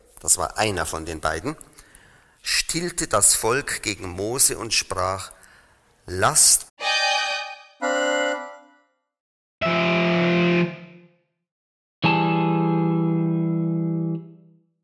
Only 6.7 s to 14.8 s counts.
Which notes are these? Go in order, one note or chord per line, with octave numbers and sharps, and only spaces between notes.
D5 D#5 G5 G#5 D#6 G6
C4 D4 F5 B5 F#6
F3 E5
E3 G3 G#4 A5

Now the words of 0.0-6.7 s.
das war einer von den beiden, stillte das Volk gegen Mose und sprach, lasst